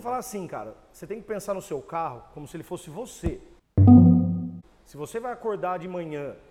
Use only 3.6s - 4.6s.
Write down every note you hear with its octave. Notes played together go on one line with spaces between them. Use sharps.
G2
B3
F3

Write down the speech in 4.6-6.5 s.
Se você vai acordar de manhã